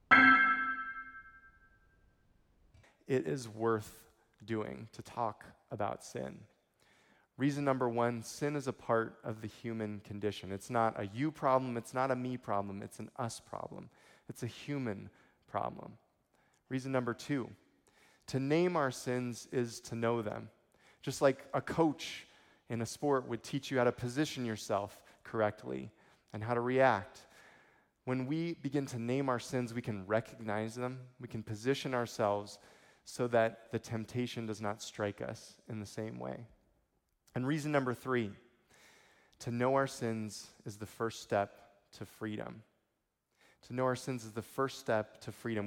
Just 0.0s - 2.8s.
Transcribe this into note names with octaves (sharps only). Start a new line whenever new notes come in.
E6 G6 G#6 C7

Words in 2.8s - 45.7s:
it is worth doing to talk about sin. Reason number one sin is a part of the human condition. It's not a you problem, it's not a me problem, it's an us problem. It's a human problem. Reason number two to name our sins is to know them. Just like a coach in a sport would teach you how to position yourself correctly and how to react. When we begin to name our sins, we can recognize them, we can position ourselves so that the temptation does not strike us in the same way. And reason number three to know our sins is the first step to freedom. To know our sins is the first step to freedom.